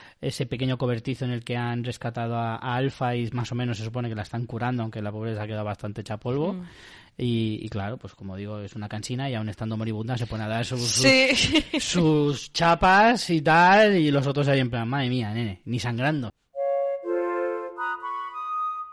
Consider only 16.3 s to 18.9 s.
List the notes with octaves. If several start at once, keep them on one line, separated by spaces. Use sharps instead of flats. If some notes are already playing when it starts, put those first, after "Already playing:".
C#5 F5
F4 A4 C5
A#5 B5 D#6 F#6
B5 C#6
D#6